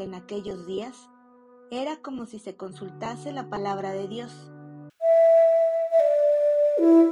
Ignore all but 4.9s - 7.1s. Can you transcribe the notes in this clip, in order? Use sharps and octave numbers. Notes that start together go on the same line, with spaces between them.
E5
E5
D5
E4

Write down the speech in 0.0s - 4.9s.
en aquellos días era como si se consultase la palabra de Dios.